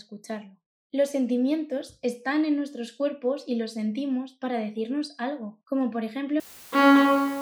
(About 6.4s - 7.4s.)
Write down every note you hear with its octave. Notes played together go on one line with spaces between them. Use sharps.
C#4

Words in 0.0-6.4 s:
escucharlo. Los sentimientos están en nuestros cuerpos y los sentimos para decirnos algo, como por ejemplo